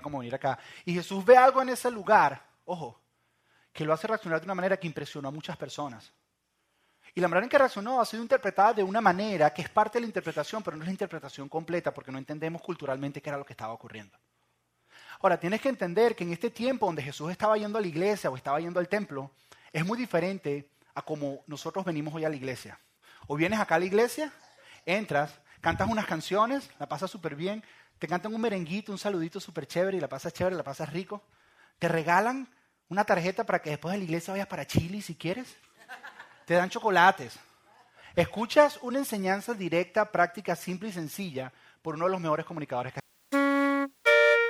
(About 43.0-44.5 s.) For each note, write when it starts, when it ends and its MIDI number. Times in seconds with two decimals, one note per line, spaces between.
43.32 43.83 61
44.06 44.47 70
44.06 44.34 74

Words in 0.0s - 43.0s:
como venir acá. Y Jesús ve algo en ese lugar, ojo, que lo hace reaccionar de una manera que impresionó a muchas personas. Y la manera en que reaccionó ha sido interpretada de una manera que es parte de la interpretación, pero no es la interpretación completa porque no entendemos culturalmente qué era lo que estaba ocurriendo. Ahora, tienes que entender que en este tiempo donde Jesús estaba yendo a la iglesia o estaba yendo al templo, es muy diferente a como nosotros venimos hoy a la iglesia. O vienes acá a la iglesia, entras, cantas unas canciones, la pasas súper bien, te cantan un merenguito, un saludito súper chévere y la pasas chévere, la pasas rico. Te regalan una tarjeta para que después de la iglesia vayas para Chile si quieres. Te dan chocolates. Escuchas una enseñanza directa, práctica, simple y sencilla por uno de los mejores comunicadores que